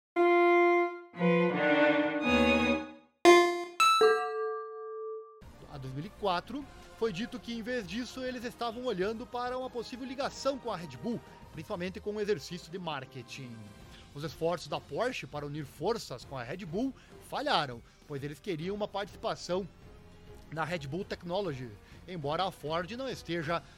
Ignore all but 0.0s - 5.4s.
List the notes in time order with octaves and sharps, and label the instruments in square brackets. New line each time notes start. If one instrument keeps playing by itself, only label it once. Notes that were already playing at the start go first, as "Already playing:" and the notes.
[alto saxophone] F4
[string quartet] F3 F4 B4
D3 D#3 D4
D#2 D#3 B3 C#5 G#5 D#6
[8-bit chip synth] F4
E6
[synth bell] A4 D6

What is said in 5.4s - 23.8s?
a 2004, foi dito que em vez disso eles estavam olhando para uma possível ligação com a Red Bull, principalmente com um exercício de marketing. Os esforços da Porsche para unir forças com a Red Bull falharam, pois eles queriam uma participação na Red Bull Technology, embora a Ford não esteja